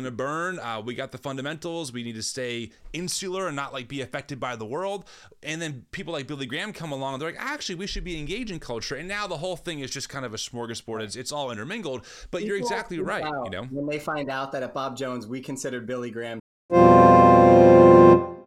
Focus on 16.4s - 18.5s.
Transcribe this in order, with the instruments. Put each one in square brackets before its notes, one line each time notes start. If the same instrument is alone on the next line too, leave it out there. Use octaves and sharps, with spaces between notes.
[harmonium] F2 B2 F3 G3 F4 C5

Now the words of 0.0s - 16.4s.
to burn. Uh, we got the fundamentals. We need to stay insular and not like be affected by the world. And then people like Billy Graham come along and they're like, actually, we should be engaging culture. And now the whole thing is just kind of a smorgasbord. It's, it's all intermingled. But people you're exactly right. Out, you know, when they find out that at Bob Jones we considered Billy Graham